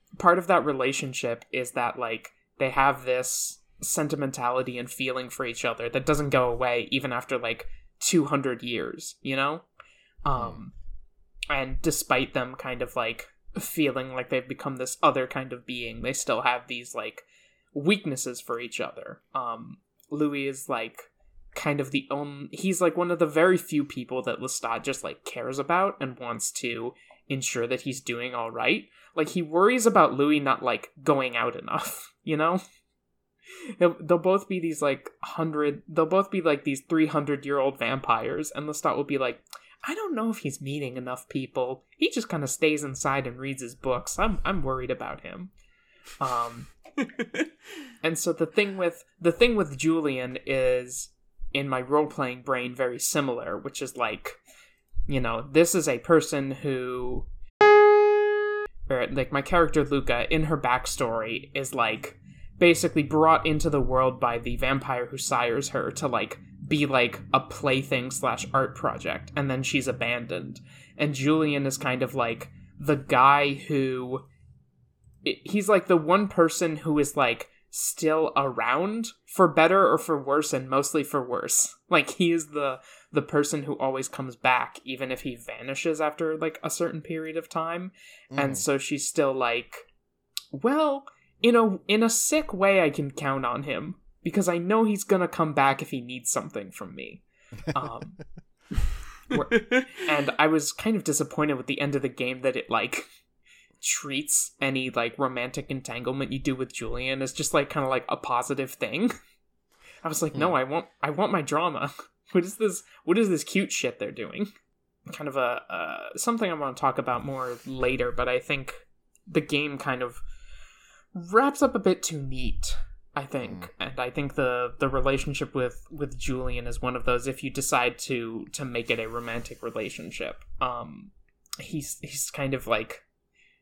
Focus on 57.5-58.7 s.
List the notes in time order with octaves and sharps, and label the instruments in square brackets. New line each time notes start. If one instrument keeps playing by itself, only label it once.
[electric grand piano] G#4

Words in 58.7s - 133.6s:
or like my character Luca in her backstory is like basically brought into the world by the vampire who sires her to like be like a plaything slash art project, and then she's abandoned. And Julian is kind of like the guy who he's like the one person who is like still around for better or for worse and mostly for worse. Like he is the the person who always comes back even if he vanishes after like a certain period of time. And so she's still like well in a in a sick way i can count on him because i know he's gonna come back if he needs something from me. Um and i was kind of disappointed with the end of the game that it like treats any like romantic entanglement you do with Julian as just like kind of like a positive thing. I was like, no, I want I want my drama. What is this? What is this cute shit they're doing? Kind of a uh, something I want to talk about more later, but I think the game kind of wraps up a bit too neat. I think, and I think the the relationship with with Julian is one of those. If you decide to to make it a romantic relationship, um, he's he's kind of like